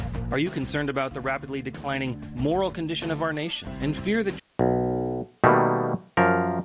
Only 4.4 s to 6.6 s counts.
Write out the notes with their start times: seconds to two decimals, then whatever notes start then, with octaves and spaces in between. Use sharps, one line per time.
4.59 B1
5.44 B2 D#3 G3 A3 A#3
6.17 F#2 F3 A#4